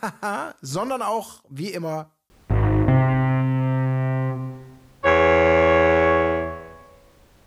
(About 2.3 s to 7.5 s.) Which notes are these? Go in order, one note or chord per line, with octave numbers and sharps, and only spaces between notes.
G#1
C3
E2 C#5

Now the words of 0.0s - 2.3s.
sondern auch, wie immer,